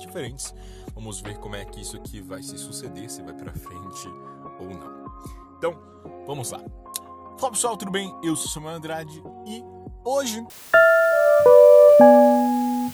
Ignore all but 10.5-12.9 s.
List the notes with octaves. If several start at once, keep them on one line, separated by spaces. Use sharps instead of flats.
E5 F6 A6
D5
B4
B3 G#5